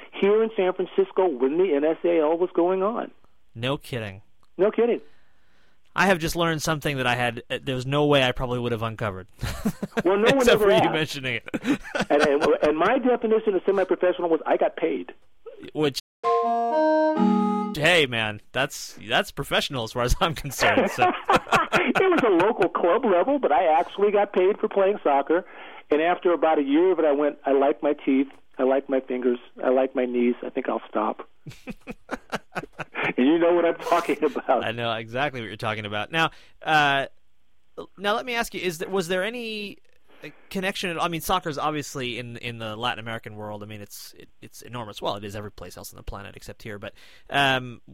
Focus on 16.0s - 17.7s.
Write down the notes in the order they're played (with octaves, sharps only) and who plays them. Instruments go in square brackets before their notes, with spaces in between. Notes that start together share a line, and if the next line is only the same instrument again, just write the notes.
[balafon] A#4 F5 C6
[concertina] A#3
D#4
[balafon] G3 A#3 E4 [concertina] G#4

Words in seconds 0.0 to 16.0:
here in San Francisco when the NASL was going on. No kidding. No kidding. I have just learned something that I had. Uh, there was no way I probably would have uncovered. Well, no one except ever for asked. you mentioning it. and, and, and my definition of semi-professional was I got paid. Which,